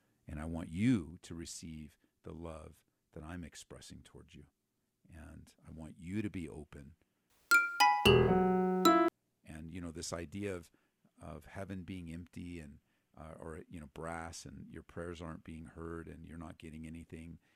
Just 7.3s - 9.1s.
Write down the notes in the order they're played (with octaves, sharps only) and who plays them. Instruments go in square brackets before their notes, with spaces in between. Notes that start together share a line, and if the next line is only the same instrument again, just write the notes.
[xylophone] F6 D7
G#5 B5 B6
[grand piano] E1 [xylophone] G4 G#4 F#7
[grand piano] F#3
[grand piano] E4 F4 [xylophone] E6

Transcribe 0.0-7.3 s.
and I want you to receive the love that I'm expressing towards you. And I want you to be open.